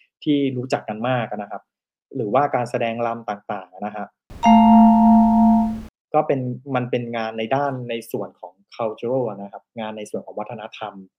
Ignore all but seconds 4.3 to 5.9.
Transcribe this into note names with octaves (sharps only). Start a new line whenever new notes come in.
A3 F5 A#5